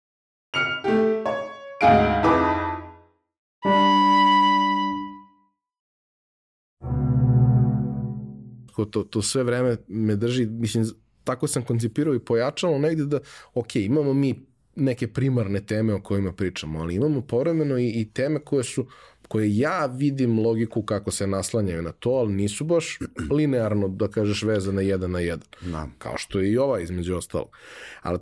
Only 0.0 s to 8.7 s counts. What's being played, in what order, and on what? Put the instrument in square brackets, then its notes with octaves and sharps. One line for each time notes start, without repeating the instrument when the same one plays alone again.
[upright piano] F6 C#7 F7
A3 G4
C#5
D2 G#2 F#4 G#4 F5 D7
F2 D#4 E4 G#4 B4 D6
[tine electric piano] G3 D4 [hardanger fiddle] B5
[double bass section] C#2 B2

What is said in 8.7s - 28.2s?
ko to, to sve vreme me drži, mislim, tako sam koncipirao i pojačalo negde da, ok, imamo mi neke primarne teme o kojima pričamo, ali imamo povremeno i, i teme koje su koje ja vidim logiku kako se naslanjaju na to, ali nisu baš linearno, da kažeš, vezane jedan na jedan. Da. Kao što je i ova između ostalo. Ali